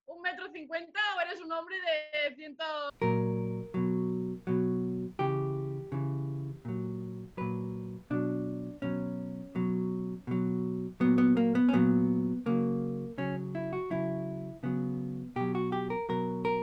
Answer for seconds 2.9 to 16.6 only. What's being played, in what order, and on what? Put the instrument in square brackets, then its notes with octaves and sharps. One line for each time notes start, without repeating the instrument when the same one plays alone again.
[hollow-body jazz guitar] A#2 F#3 A#4
B2 F#3
B2 F#3
C#3 E3 G4
C#3 E3
A#2 F#3
A#2 F#3 B4
B2 F#3 D4
B2 F#3 C#4
B2 F#3
B2 F#3
A#2 F#3 B3
B3
A#3
B3
C#4
A#2 F#3 B3
C#3 F#3 A#3
C#3 F#3 C#4
E4
F#4
C#3 F#3 E4
C#3 F#3 B3
B2 F#3 G4
F#4
G4
A#4
B2 F#3 A#4
A#4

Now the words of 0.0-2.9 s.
un metro cincuenta o eres un hombre de ciento